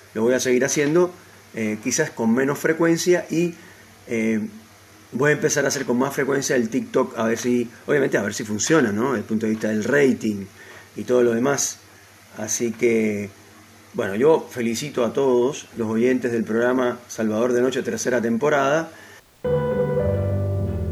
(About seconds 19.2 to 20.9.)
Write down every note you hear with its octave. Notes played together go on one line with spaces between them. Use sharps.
D2 B4
G3 B4
B4
G1 D5
G3
E1